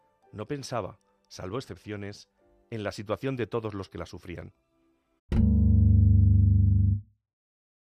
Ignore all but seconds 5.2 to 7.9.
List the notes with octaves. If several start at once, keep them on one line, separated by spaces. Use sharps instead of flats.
D2 G2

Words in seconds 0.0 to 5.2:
no pensaba, salvo excepciones, en la situación de todos los que la sufrían.